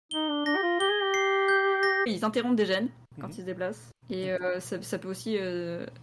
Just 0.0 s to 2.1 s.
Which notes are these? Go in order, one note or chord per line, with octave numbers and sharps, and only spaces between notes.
D#4 G7
D4
D4 A#6
G4
F4
G4 G7
G#4
G4
C7
G6
A#6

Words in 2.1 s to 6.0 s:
ils interrompent des gènes quand Mhm. ils se déplacent. Et euh, ça, ça peut aussi, euh,